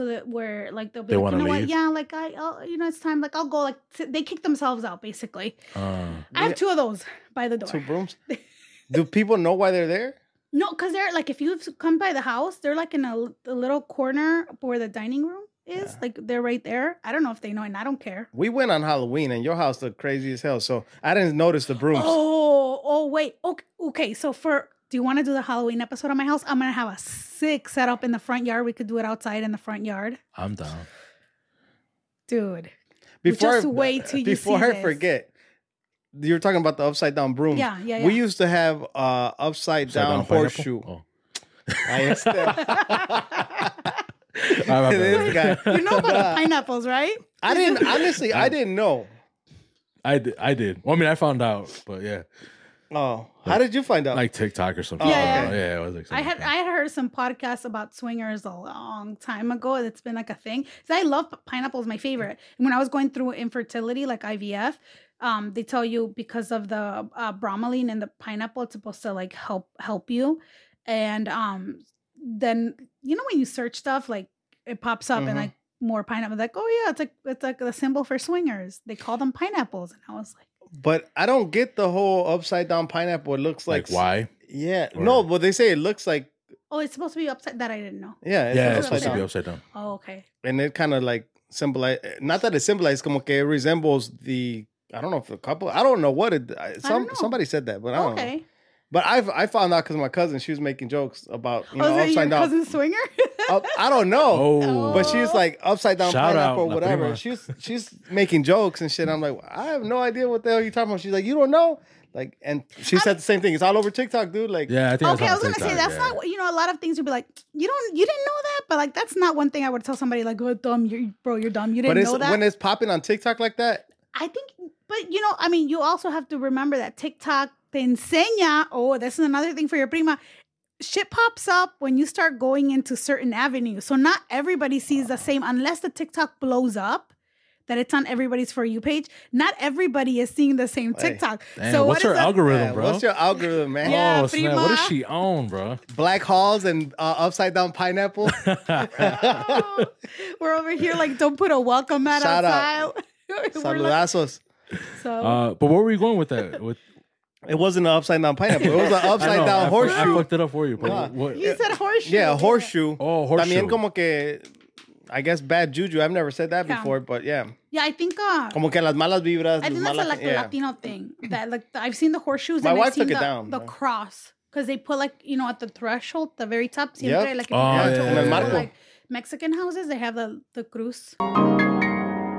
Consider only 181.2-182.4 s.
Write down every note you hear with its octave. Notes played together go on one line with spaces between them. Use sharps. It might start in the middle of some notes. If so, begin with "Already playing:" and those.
Already playing: C#3 G3 F5 A#5 C#6
C#3 G3 A#3 D#4 C6 D#6
G#6 C7
A#6 C#7